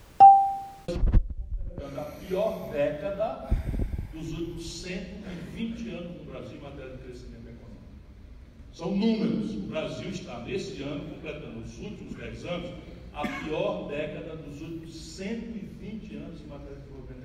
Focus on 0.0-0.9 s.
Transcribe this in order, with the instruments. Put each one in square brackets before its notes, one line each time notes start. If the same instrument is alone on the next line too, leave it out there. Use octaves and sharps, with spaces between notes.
[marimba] G5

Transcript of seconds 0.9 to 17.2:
estamos a pior década dos últimos 120 anos no Brasil em matéria de crescimento são números. O Brasil está, nesse ano, completando os últimos 10 anos, a pior década dos últimos 120 anos em matéria de desenvolvimento